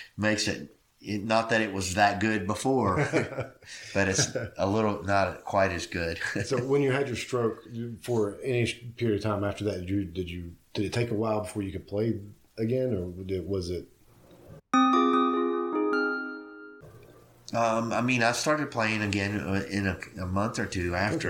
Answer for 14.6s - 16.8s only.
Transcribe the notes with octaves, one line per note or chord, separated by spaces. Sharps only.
C4 D#6
F4 G#4 D6
C4 D#6
F4 G#4
C4
D#4 G#4
C4 F6